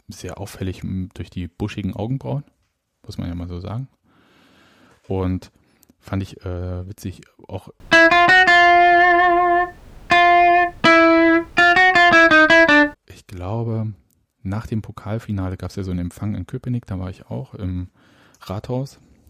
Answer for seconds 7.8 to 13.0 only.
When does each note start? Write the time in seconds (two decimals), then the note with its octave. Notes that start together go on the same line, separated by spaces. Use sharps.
7.93 E4
8.11 F4
8.29 F#4
8.47 F4
10.11 F4
10.85 E4
11.58 F4
11.76 F#4
11.95 F4
12.13 E4
12.31 D#4
12.50 E4
12.69 D4